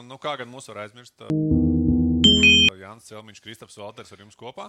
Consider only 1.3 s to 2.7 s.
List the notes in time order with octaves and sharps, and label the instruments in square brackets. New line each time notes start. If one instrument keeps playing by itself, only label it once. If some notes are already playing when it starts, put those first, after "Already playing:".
Already playing: [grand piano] D#3 G#3
E2
E2
[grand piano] G#3 [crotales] G7
[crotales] D#7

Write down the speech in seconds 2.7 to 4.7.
Jānis Celmiņš, Kristaps Valters ar jums kopā.